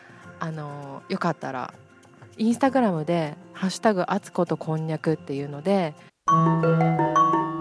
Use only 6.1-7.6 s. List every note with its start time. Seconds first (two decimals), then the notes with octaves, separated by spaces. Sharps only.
6.28 E3 C#6
6.46 E4
6.63 E3 B4
6.81 F#5
6.98 D#3 E4
7.16 C#6
7.33 E4